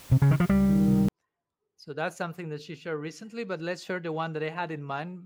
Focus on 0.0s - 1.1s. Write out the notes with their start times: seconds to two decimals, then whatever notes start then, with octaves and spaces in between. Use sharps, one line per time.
0.11 C3
0.22 C#3
0.31 D#3
0.40 F3
0.49 C#2 G3
0.67 D#3
0.84 C3